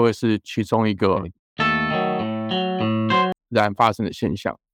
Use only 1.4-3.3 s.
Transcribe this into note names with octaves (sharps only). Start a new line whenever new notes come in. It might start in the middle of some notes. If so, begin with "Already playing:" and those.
D#2 A3 A4
D#3 F#3
A2
F#3
A2
F#3 C5